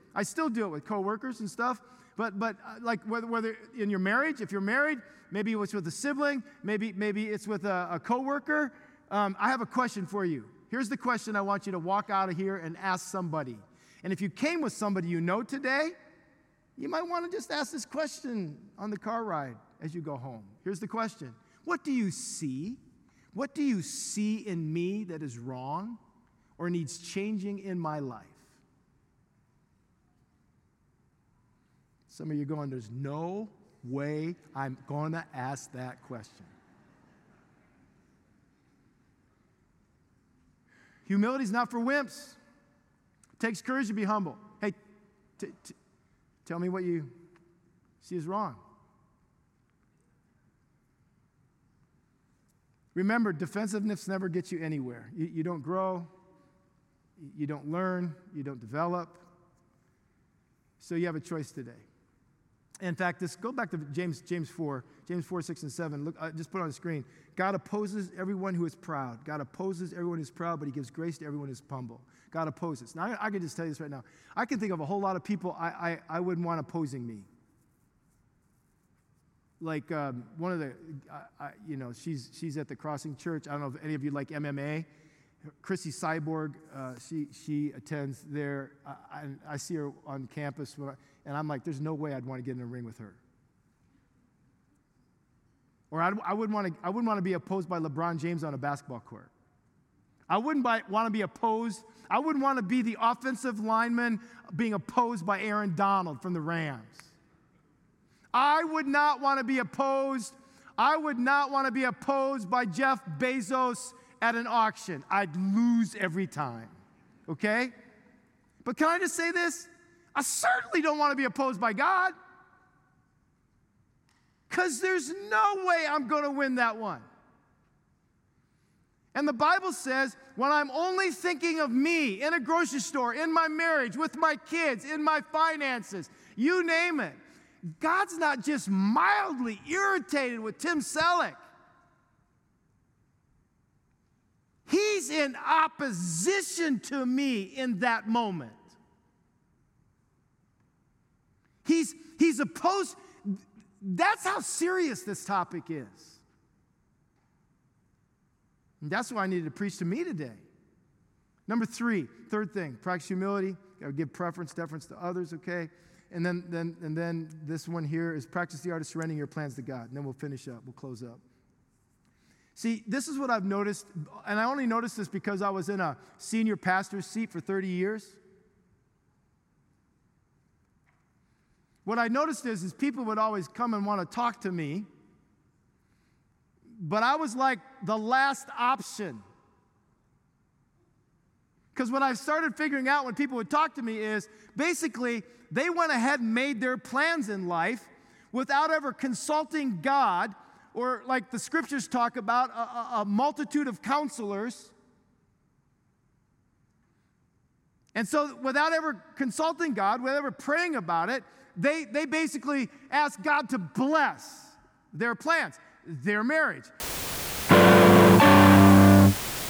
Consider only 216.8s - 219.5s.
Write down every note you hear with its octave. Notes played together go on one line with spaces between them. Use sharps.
G#2 F#3 F4 A4 B4 D5
G2 D4 C#5 A5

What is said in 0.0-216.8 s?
I still do it with coworkers and stuff. But, but uh, like whether, whether in your marriage, if you're married, maybe it's with a sibling, maybe, maybe it's with a, a coworker. Um, I have a question for you. Here's the question I want you to walk out of here and ask somebody. And if you came with somebody you know today, you might want to just ask this question on the car ride as you go home. Here's the question What do you see? What do you see in me that is wrong or needs changing in my life? Some of you going, There's no way I'm going to ask that question. Humility is not for wimps. It takes courage to be humble. Hey, t- t- tell me what you see is wrong. Remember, defensiveness never gets you anywhere. You, you don't grow, you don't learn, you don't develop. So you have a choice today. In fact, this go back to James, James 4, James 4, 6, and 7. Look, uh, just put on the screen. God opposes everyone who is proud. God opposes everyone who is proud, but he gives grace to everyone who is humble. God opposes. Now, I, I can just tell you this right now. I can think of a whole lot of people I, I, I wouldn't want opposing me. Like um, one of the, I, you know, she's, she's at the Crossing Church. I don't know if any of you like MMA. Chrissy Cyborg, uh, she, she attends there. I, I, see her on campus, I, and I'm like, there's no way I'd want to get in a ring with her. Or I'd, I wouldn't want to, I wouldn't want to be opposed by LeBron James on a basketball court. I wouldn't want to be opposed. I wouldn't want to be the offensive lineman being opposed by Aaron Donald from the Rams. I would not want to be opposed. I would not want to be opposed by Jeff Bezos at an auction. I'd lose every time. Okay? But can I just say this? I certainly don't want to be opposed by God. Because there's no way I'm going to win that one. And the Bible says when I'm only thinking of me in a grocery store, in my marriage, with my kids, in my finances, you name it, God's not just mildly irritated with Tim Celek. He's in opposition to me in that moment. He's, he's opposed. That's how serious this topic is. And that's why I needed to preach to me today. Number three, third thing, practice humility. Got to give preference, deference to others, okay? And then, then, and then this one here is practice the art of surrendering your plans to God. And then we'll finish up, we'll close up. See, this is what I've noticed, and I only noticed this because I was in a senior pastor's seat for 30 years. What I noticed is, is people would always come and want to talk to me, but I was like the last option. Because what I've started figuring out when people would talk to me is basically they went ahead and made their plans in life without ever consulting God or like the scriptures talk about, a, a multitude of counselors. And so, without ever consulting God, without ever praying about it, they, they basically ask God to bless their plans, their marriage,